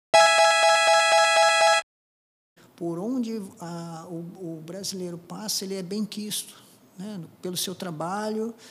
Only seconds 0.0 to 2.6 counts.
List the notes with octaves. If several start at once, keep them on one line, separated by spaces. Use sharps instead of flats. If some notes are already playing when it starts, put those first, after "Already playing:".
E5 G#5